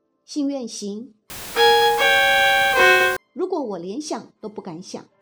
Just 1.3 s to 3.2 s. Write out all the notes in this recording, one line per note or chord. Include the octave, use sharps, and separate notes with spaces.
A#4 G#5
C#5 G5
F#4 C5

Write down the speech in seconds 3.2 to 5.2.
如果我连想都不敢想，